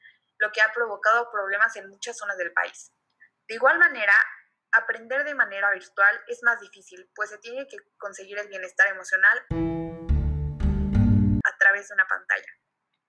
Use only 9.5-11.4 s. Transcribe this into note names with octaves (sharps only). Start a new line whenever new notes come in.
E3
D2
D2 G3
A#1 G2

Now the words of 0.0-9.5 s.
lo que ha provocado problemas en muchas zonas del país. De igual manera, aprender de manera virtual es más difícil, pues se tiene que conseguir el bienestar emocional